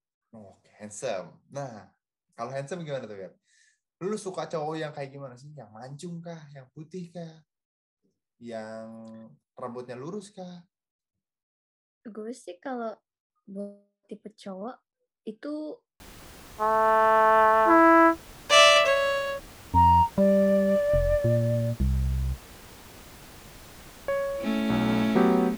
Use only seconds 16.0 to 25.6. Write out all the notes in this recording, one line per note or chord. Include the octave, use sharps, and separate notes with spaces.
A3
E4
D5 E5
C#5
F2 A#5
G3 D5
F1
A#2
C2
C#5
A3 C#4 E4
B1
F#3 B3 G4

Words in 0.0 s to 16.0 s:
Oke, handsome. Nah, kalau handsome gimana tuh, Fer? Lu suka cowok yang kayak gimana sih? Yang mancung kah? Yang putih kah? Yang rambutnya lurus kah? Gue sih kalau buat tipe cowok itu